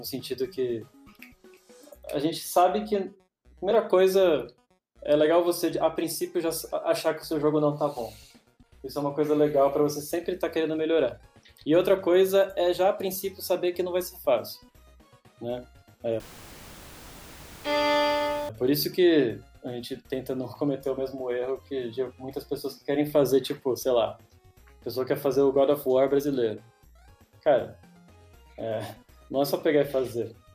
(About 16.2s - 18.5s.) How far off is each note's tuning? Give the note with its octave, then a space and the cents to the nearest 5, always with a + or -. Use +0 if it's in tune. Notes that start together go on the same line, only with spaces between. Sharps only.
D4 +0 G#4 +5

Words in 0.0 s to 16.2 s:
no sentido que a gente sabe que, primeira coisa, é legal você, a princípio, já achar que o seu jogo não tá bom. Isso é uma coisa legal para você sempre estar querendo melhorar. E outra coisa é já a princípio saber que não vai ser fácil, né? É,